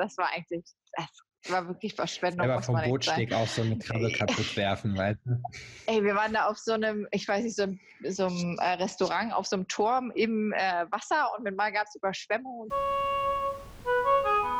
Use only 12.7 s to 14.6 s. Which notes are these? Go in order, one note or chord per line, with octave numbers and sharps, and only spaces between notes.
C#5
B4
C#5
G#4
B3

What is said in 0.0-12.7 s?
Das war eigentlich, das war wirklich Verschwendung. Aber vom Bootsteg auch so eine Krabbe kaputt werfen, weißt du? Ey, wir waren da auf so einem, ich weiß nicht, so einem, so einem äh, Restaurant auf so einem Turm im äh, Wasser und mit mal gab es Überschwemmungen und